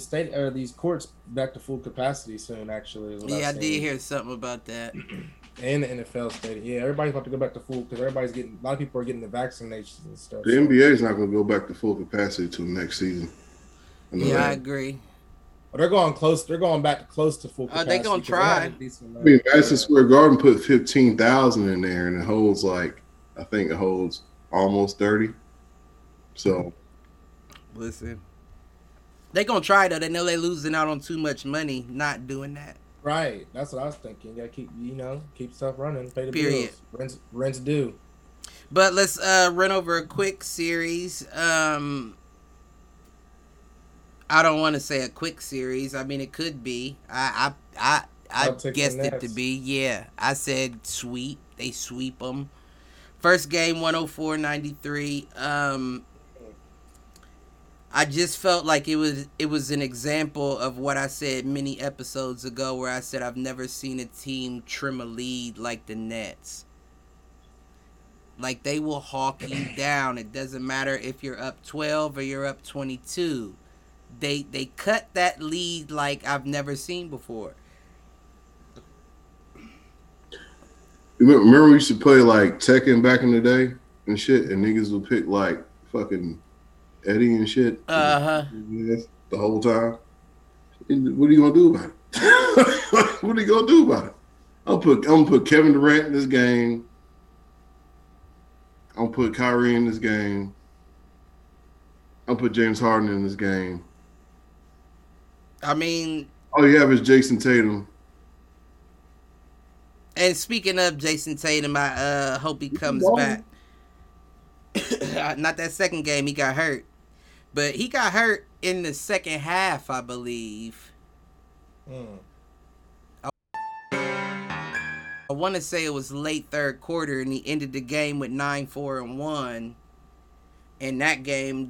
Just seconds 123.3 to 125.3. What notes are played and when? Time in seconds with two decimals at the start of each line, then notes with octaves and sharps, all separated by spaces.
123.54 A5
123.92 C#3 G3 C5 C#7
124.50 D#2
124.73 G6 G#6 D7